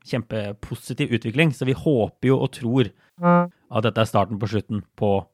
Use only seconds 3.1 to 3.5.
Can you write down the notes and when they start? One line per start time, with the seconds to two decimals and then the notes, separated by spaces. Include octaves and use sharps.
3.20 F3